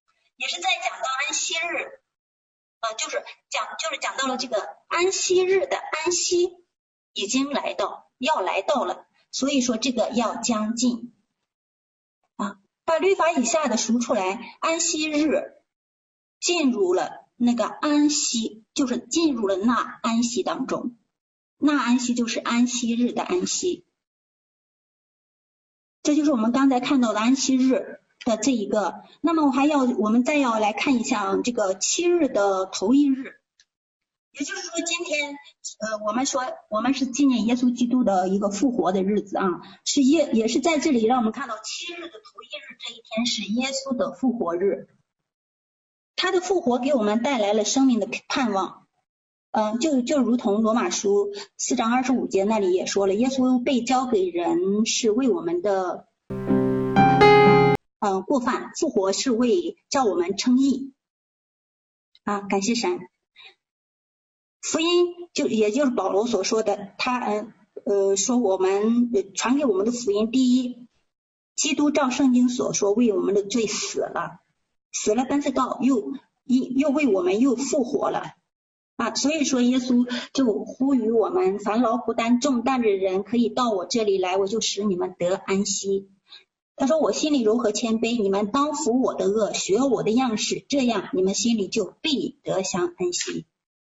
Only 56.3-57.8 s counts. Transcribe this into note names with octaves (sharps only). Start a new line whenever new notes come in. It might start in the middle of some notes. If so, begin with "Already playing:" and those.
Already playing: C3 G3 C4
C3 G3 C4
C#3 F3 C4 G5
G#4
C#3 F3 C4